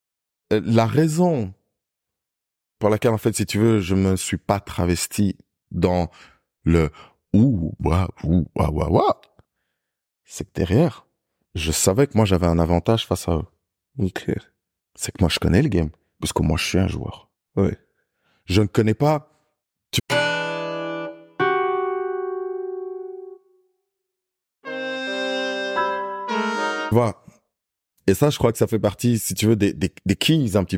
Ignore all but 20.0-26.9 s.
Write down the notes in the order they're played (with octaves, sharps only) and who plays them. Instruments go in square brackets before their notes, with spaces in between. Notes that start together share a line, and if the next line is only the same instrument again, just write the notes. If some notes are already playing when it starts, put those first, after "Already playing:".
[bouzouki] E3 G#3 D4
[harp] F#4 G4
[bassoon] D#3 [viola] C4 [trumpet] C5
[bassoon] G3
[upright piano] B5 E6 G#6
[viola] G#3 A3 [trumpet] A#4
[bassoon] F#3 [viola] D#4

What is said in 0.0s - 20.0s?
euh, la raison pour laquelle, en fait, si tu veux, je me suis pas travesti dans le ouh, ouah, ouh, ouah, ouah, ouah, c'est que derrière, je savais que moi, j'avais un avantage face à eux. C'est que moi, je connais le game. Parce que moi, je suis un joueur. Ouais. Je ne connais pas, tu